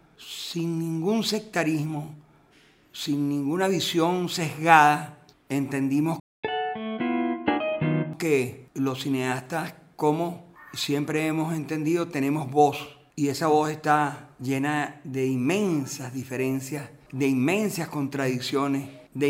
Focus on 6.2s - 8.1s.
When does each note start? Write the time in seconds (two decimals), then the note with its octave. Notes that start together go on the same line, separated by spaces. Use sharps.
6.45 A4 F#5
6.75 A3
7.00 B3 E4 F4
7.47 A3 D4 E4 F#4 A#4 G#5
7.60 D#5
7.81 D#3 F#3 B3 D#4 F4